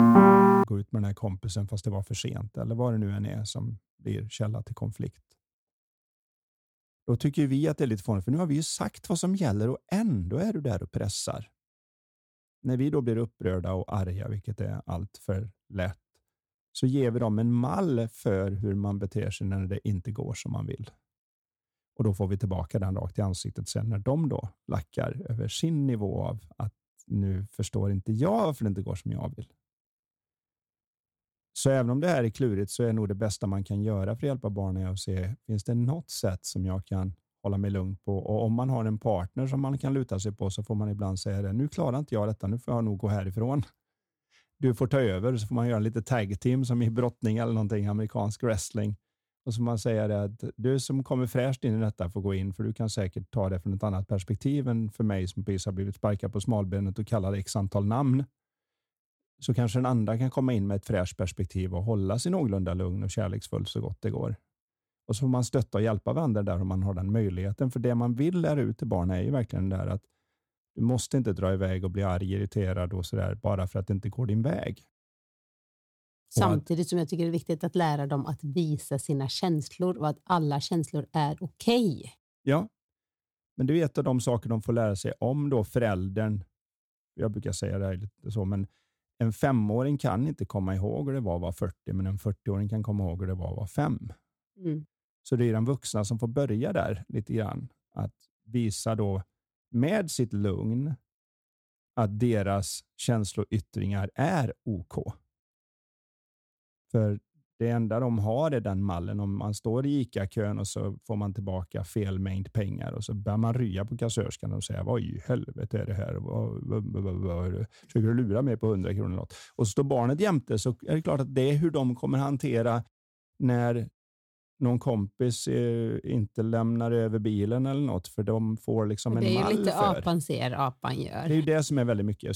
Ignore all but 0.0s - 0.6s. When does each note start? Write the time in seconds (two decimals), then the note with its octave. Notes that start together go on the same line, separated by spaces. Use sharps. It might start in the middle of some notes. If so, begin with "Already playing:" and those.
Already playing: A#2
0.15 G3